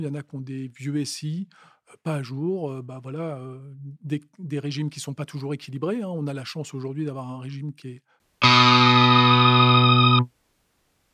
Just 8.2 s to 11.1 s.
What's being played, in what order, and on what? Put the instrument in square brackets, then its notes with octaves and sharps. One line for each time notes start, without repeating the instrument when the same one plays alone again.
[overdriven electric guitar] B2 [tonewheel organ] D#6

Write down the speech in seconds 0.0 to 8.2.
il y en a qui ont des vieux SI pas à jour. bah voilà, des, régimes qui sont pas toujours équilibrés. Hein. On a la chance aujourd'hui d'avoir un régime qui est